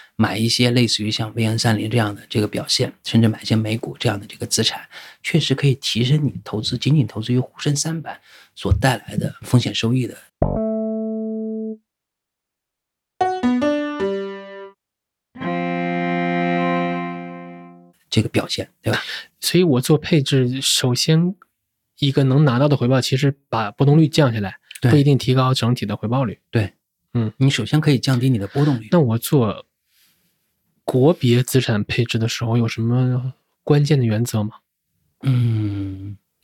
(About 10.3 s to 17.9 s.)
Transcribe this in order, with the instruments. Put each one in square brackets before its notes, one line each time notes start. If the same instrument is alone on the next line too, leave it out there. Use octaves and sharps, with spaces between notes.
[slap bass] F#1
A3
[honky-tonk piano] F#4
B3
D4
G3
[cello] F3 C4